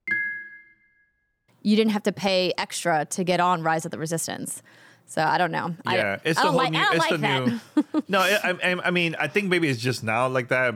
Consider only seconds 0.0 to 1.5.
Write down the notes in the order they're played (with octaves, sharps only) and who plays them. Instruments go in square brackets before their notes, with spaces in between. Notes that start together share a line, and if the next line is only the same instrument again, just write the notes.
[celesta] G#6 C7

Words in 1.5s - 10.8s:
You didn't have to pay extra to get on Rise of the Resistance. So I don't know. I- Yeah, it's I the whole like, new. I don't It's like the that. new. no, I, I, I mean, I think maybe it's just now like that.